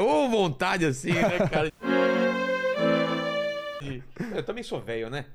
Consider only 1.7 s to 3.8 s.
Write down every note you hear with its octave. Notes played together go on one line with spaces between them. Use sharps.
F#3 A#3 C#4 C5
E3 A3 C4 D5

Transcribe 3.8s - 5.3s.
De... Eu também sou velho, né?